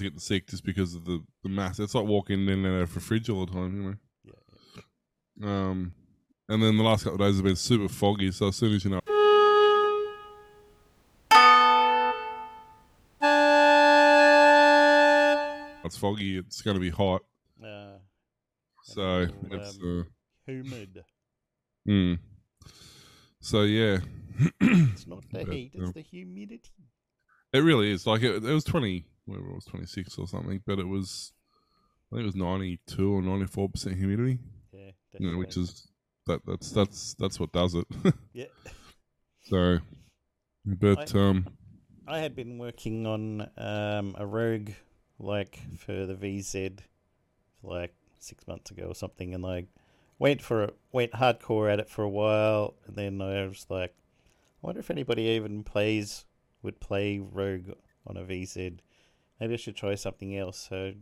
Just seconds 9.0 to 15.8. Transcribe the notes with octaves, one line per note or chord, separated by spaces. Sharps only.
G#4
B3 A4
D4 G#5 A5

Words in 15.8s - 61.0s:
it's foggy it's going to be hot Uh, so it's um, uh, humid. mm. so yeah It's not the heat; it's the humidity. It really is. Like it, it was twenty, whatever it was, twenty six or something. But it was, I think it was ninety two or ninety four percent humidity. You know, which is that that's that's that's what does it. yeah. so, but I- um, I had been working on um, a rogue like for the VZ like six months ago or something, and like went for it, went hardcore at it for a while, and then I was like, I wonder if anybody even plays would play Rogue on a VZ. Maybe I should try something else. So